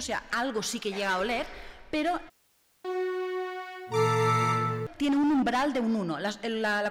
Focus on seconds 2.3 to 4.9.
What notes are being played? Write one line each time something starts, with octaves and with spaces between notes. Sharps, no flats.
F#4
A#2 E3 A4 A#5 D6 C7